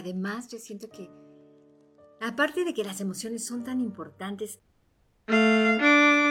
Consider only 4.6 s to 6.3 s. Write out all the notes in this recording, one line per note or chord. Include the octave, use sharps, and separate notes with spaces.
A3 F5
D4 D6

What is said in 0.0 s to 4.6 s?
además yo siento que, aparte de que las emociones son tan importantes